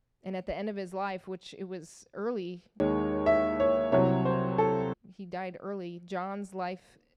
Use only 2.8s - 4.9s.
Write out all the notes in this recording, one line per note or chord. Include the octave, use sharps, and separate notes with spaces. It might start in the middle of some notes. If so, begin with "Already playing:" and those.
Already playing: D#2 D#3 G#3 C#5
E5
C#5
C2 C3 F#3 C#5
C5
A4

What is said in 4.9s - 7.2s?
he died early, John's life